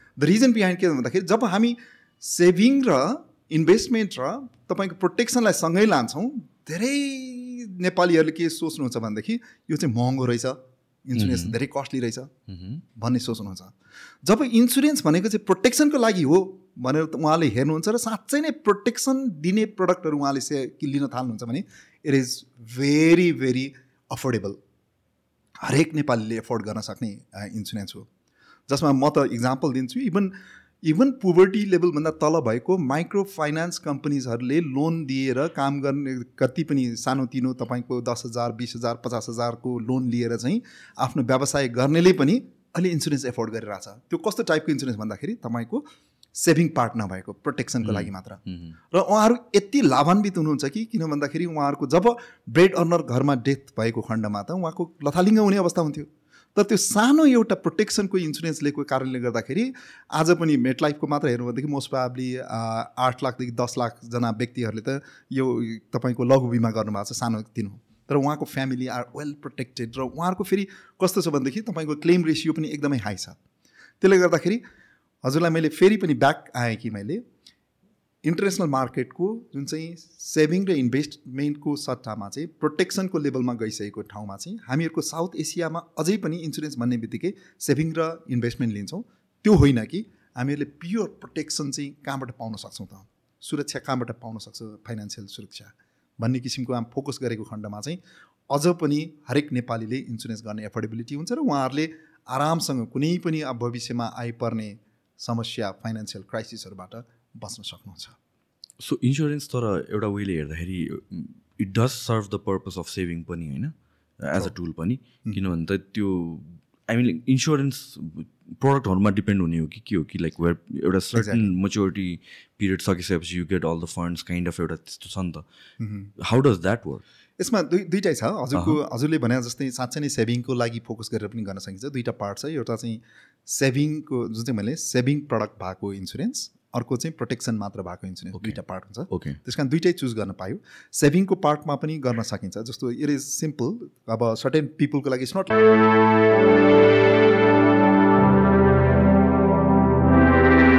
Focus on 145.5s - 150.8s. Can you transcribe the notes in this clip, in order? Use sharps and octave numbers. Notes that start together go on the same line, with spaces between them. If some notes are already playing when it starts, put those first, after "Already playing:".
Already playing: A2 A3 E4 A4
A2 G3 D4 A4
E2 C3 G3
E2 E3 C4 G4